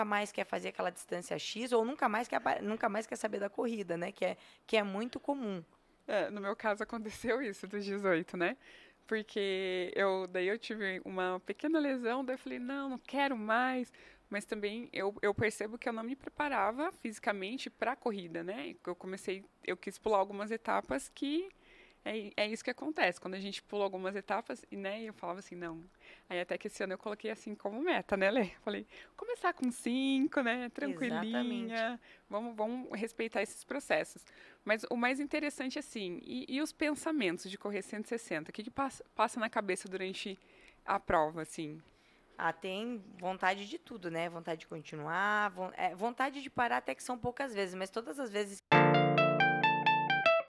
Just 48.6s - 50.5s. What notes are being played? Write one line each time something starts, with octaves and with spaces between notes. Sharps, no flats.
D3 F3 A#3 A5
F5
E5
G5
A5
A5
G5
E5